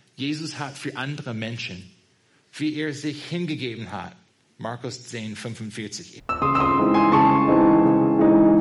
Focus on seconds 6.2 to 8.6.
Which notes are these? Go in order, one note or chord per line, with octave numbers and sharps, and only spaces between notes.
E6
C#3 C6 D#6
E6
C6 D#6
E3 G#3 C4 D#4
G#5 C6
C#3 A5 C#6
E3 G#3 C4 D#4
C#3
E3 G#3 C4 D#4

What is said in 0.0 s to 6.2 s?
Jesus hat für andere Menschen, wie er sich hingegeben hat. Markus 10, 45.